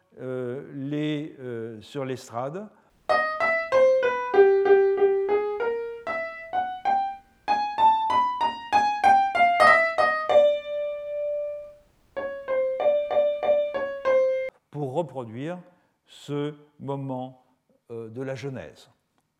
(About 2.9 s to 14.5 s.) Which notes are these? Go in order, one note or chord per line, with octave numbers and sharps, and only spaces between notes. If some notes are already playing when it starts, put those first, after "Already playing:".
D#5
E5
C5
B4
G4
G4
G4
G#4
A#4
E5
F#5
G5
G#5
A5
B5
A#5
G#5
G5
F5
D#5
E5
D#5
D5
C#5
C5
D5
D5
D5
C#5
C5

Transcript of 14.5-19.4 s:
pour reproduire ce moment de la Genèse.